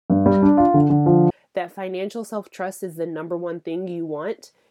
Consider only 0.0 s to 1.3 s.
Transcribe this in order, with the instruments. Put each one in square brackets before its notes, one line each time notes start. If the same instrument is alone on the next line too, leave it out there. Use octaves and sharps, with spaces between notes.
[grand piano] G2
G3
D4
F4
D3
D3
F3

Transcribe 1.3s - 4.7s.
that financial self trust is the number one thing you want